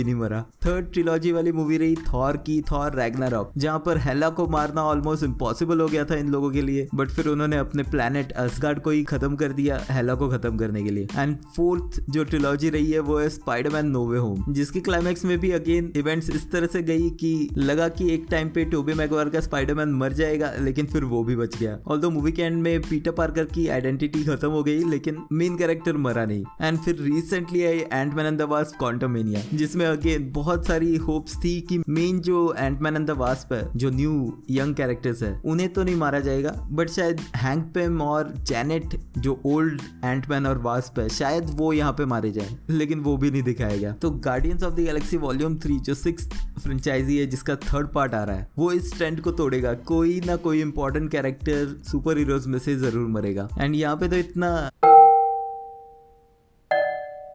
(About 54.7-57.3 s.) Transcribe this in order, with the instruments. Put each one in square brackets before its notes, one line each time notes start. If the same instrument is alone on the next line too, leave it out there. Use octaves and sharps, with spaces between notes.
[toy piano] A#4 B4 G5
D5 D#5 F#5